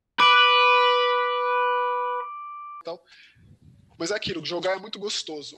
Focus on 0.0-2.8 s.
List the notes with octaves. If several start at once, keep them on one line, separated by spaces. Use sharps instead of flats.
B4 D6 D7 F#7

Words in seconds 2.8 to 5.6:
tal. Mas é aquilo, jogar é muito gostoso.